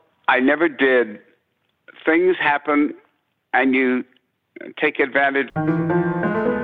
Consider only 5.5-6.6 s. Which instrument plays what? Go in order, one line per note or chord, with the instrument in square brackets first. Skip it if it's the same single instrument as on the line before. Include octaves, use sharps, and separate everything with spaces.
[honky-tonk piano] D#3
E3
E3
F3
G#3
A3
B3